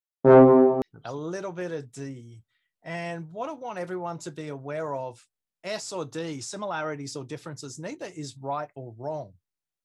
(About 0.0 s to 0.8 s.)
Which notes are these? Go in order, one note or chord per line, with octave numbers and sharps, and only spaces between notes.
C3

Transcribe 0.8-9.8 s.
a little bit of D. And what I want everyone to be aware of S or D, similarities or differences, neither is right or wrong,